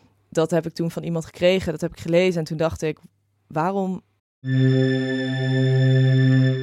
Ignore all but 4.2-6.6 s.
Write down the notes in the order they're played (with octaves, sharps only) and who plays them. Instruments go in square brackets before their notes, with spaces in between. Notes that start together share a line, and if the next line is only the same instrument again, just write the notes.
[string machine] C3 A6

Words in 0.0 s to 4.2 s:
Dat heb ik toen van iemand gekregen, dat heb ik gelezen en toen dacht ik, waarom